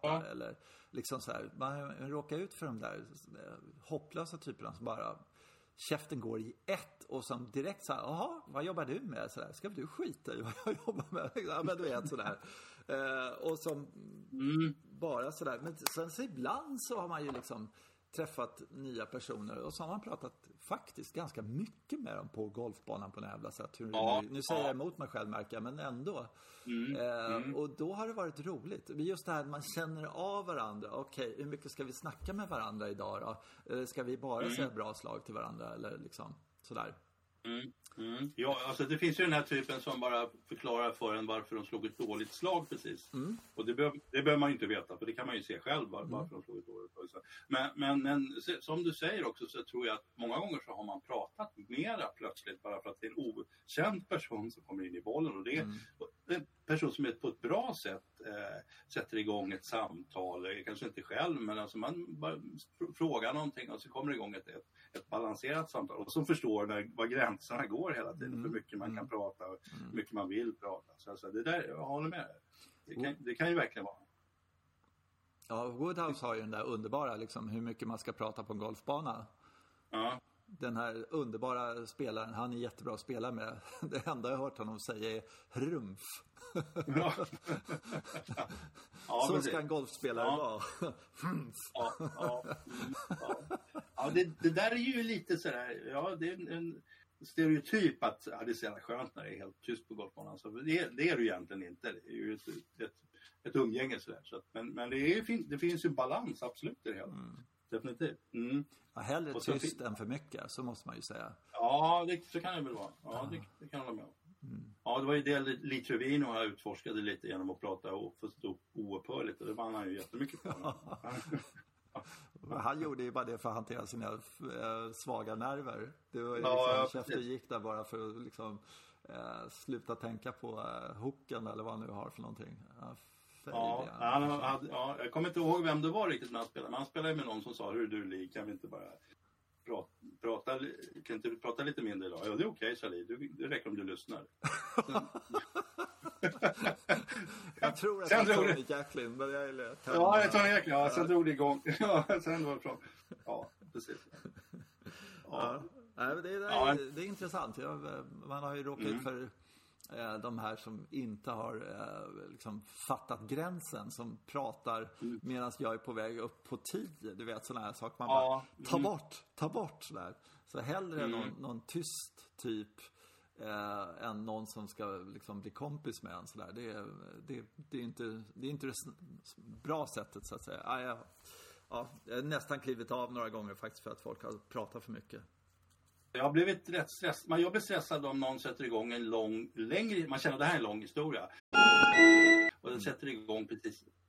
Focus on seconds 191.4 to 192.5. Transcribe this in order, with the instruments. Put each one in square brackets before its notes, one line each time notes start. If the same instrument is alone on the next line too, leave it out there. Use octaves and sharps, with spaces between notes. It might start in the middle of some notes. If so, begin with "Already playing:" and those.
[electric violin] G#5 F6
E4 B6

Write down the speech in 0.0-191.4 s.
Ja. Eller liksom så här, man råkar ut för de där eh, hopplösa typerna som bara käften går i ett och som direkt så här, jaha, vad jobbar du med? Så där, Ska du skita i vad jag jobbar med? Ja, men du vet sådär. Eh, och som mm. bara sådär. Men sen så ibland så har man ju liksom träffat nya personer och så har man pratat faktiskt ganska mycket med dem på golfbanan på något jävla sätt. Hur, ja, nu, säger ja. jag emot mig själv märker jag, men ändå. Mm, eh, mm. Och då har det varit roligt. Just det här att man känner av varandra. Okej, okay, hur mycket ska vi snacka med varandra idag då? Eller ska vi bara mm. säga bra slag till varandra eller liksom sådär? Mm, mm. Ja, alltså det finns ju den här typen som bara förklarar för en varför de slog ett dåligt slag precis. Mm. Och det, behöver, det behöver man ju inte veta, för det kan man ju se själv var, mm. varför de slog ett dåligt slag. Men, men, men, som du säger också så tror jag att många gånger så har man pratat mera plötsligt bara för att det är en okänd person som kommer in i bollen. Och det mm en person som är på ett bra sätt eh, sätter igång ett samtal, eh, kanske inte själv men alltså man bara frågar någonting och så kommer det igång ett, ett, ett balanserat samtal och som förstår när, var gränserna går hela tiden, mm. hur mycket man kan mm. prata och hur mm. mycket man vill prata. Så alltså, det där, jag håller med. Det kan, det kan ju verkligen vara. Ja, Woodhouse har ju den där underbara, liksom, hur mycket man ska prata på en golfbana. Ja den här underbara spelaren, han är jättebra att spela med. Det enda jag har hört honom säga är rumf. Ja. ja, Så ska en golfspelare ja. vara. ja, ja, ja. det, det, där är ju lite sådär, ja det är en stereotyp att ja, det är så jävla skönt när det är helt tyst på golfbanan. Så det, det är det ju egentligen inte. Det är ju ett, ett, ett umgänge sådär. Så att, men men det, är, det finns ju balans absolut i det hela. Mm definitivt. Mm. Ja, hellre tyst än för mycket, så måste man ju säga. Ja, det, så kan det väl vara. Ja, det, det kan jag hålla med om. Mm. Ja, det var ju det Lee Trevino här utforskade lite genom att prata och förstå oupphörligt och det vann han ju jättemycket på. Han gjorde ju bara det för att hantera sina äh, svaga nerver. Det var ju ja, liksom, ja, gick där bara för att liksom, äh, sluta tänka på äh, hooken eller vad han nu har för någonting. Ja, han hade, ja, jag kommer inte ihåg vem det var riktigt när han spelade. Men han spelade med någon som sa, hur du Li, kan vi inte bara prata, prata, kan inte prata lite mindre idag? Ja, det är okej, okay, Li. Det räcker om du lyssnar. jag tror att det var Tony Jacklin, men jag är Ja, det är Tony Jacklin. Ja, sen drog det igång. ja, sen var det från... Ja, precis. Ja. ja. det, är, det, är, det är intressant. Man har ju råkat ut mm. för de här som inte har eh, liksom fattat gränsen, som pratar mm. medan jag är på väg upp på tio. Du vet sådana här saker. Man ja. bara, ta mm. bort, ta bort sådär. Så hellre mm. någon, någon tyst typ eh, än någon som ska liksom bli kompis med en sådär. Det, det, det, är inte, det är inte det bra sättet så att säga. Ja, jag, ja, jag har nästan klivit av några gånger faktiskt för att folk har pratat för mycket. Jag har blivit rätt stressad. Man blir stressad om någon sätter igång en lång, längre, man känner att det här är en lång historia.